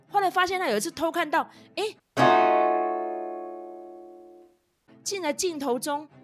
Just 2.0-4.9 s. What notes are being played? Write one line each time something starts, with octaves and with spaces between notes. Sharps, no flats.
A3 C#4 D#4 F4 F#4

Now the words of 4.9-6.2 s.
竟然镜头中